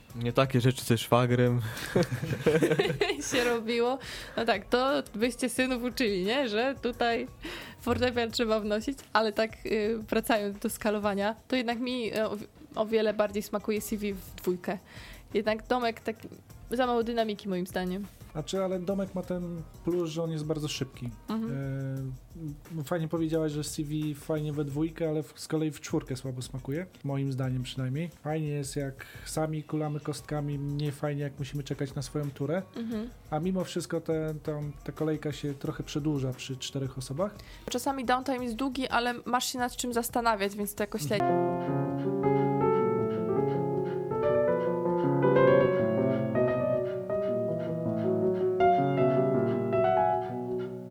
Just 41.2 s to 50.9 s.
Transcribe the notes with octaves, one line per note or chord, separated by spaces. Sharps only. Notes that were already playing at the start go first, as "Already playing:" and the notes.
Already playing: C3 F4
F3
F3
C#3
C#3
G3
C#3 G#4
G3
F#3 A4
A#2
A2
F3
G4
C#3 G#4
F3
F#3
F#3
B2 A4
D5
B2
D5
F3 B4
F3
F3
C#3
G3 B4
C5
B2
C#5
F#3 C#5
A2
C3
C3
B2 D#5
D#5
F#3
D5
F#3
F#3
G3 D#5
A#2
E3
E3
A2
F#3
F#3
F#3
F#3 F5
C#3
B2 E5
G3
A#2
A#2
F#3 E5
F#5
F#3
G#5
F#3
B2
F#3
F#3